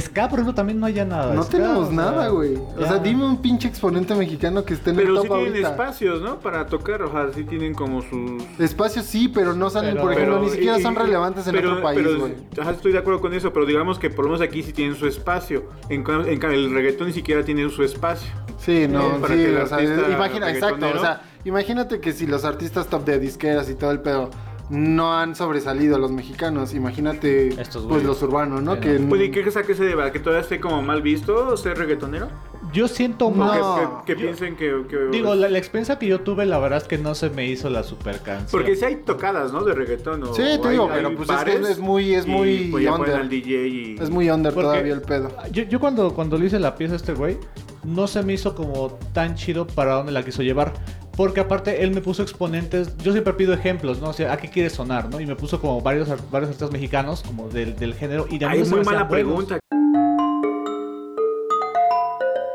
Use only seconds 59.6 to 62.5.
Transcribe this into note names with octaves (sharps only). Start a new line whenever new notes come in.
D4
F5
C6
G#4
E6
A4
D#6
F#5
F5
B5
C5
C#5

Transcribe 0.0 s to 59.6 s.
ska, por ejemplo, también no haya nada. No Ska, tenemos o nada, güey. O sea, dime un pinche exponente mexicano que esté en el Pero top sí tienen ahorita. espacios, ¿no? Para tocar, o sea, sí tienen como sus... Espacios sí, pero no salen, Pero- por ejemplo, Pero- ni siquiera y- son relevantes en pero- otro país, pero- güey. ajá, estoy de acuerdo con eso, pero digamos que por lo menos aquí sí tienen su espacio. En, el reggaetón ni siquiera tiene su espacio. Sí, no, para sí, que el o sea, artista imagina, exacto, o sea, imagínate que si los artistas top de disqueras y todo el pedo no han sobresalido los mexicanos, imagínate Estos pues los urbanos, ¿no? Sí, que Pues, ¿y qué a qué se debe? ¿A que todavía esté como mal visto ser reggaetonero? Yo siento ¿O más. que, No. que- que Yo- piensen que... que- Digo, la, la experiencia que yo tuve, la verdad es que no se me hizo la super canción. Porque si hay tocadas, ¿no? De reggaetón. O, Sí, te hay- digo, hay pero pues es que bares es muy- es y, muy pues, ya ponen under. al DJ y... es muy under Porque- todavía el pedo. Yo, yo cuando, cuando le hice la pieza a este güey, no se me hizo como tan chido para dónde la quiso llevar. Porque aparte él me puso exponentes, yo siempre pido ejemplos, ¿no? O sea, ¿a qué quiere sonar, no? Y me puso como varios, ar- varios artistas mexicanos, como del, del género. Y de a Ay, muy mala buenos. pregunta,